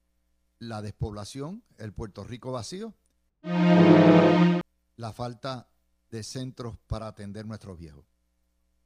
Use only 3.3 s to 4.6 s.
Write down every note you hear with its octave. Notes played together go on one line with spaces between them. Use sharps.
F3 D#4
G#2 D3 E3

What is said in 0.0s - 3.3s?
la despoblación, el Puerto Rico vacío,